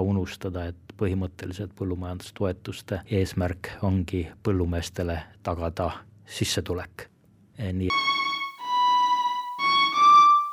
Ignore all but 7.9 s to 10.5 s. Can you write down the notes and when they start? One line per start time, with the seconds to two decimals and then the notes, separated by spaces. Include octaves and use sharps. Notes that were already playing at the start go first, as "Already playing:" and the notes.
Already playing: C#6
8.62 B5
9.61 C#6
9.95 D6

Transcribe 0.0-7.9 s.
unustada, et põhimõtteliselt põllumajandustoetuste eesmärk ongi põllumeestele tagada sissetulek nii